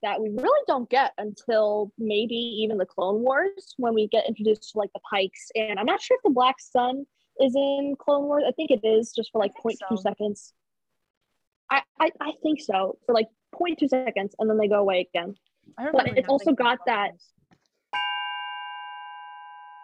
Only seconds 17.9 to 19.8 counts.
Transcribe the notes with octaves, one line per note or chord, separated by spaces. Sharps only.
G#5 B5 G6 C#7 D7 F7